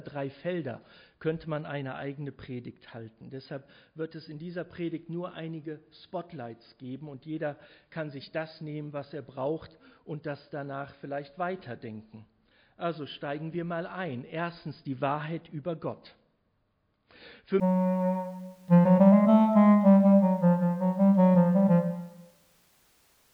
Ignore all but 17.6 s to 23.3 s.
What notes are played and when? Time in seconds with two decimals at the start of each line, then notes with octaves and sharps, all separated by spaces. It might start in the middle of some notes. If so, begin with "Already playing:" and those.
Already playing: F#3
18.71 F3
18.85 F#3
19.00 G3
19.13 G#3
19.27 A3
19.55 G#3
19.84 G3
20.03 G3
20.22 F#3
20.41 F3
20.60 F3
20.79 F#3
20.98 G3
21.17 F#3
21.36 F3
21.55 G3
21.69 F3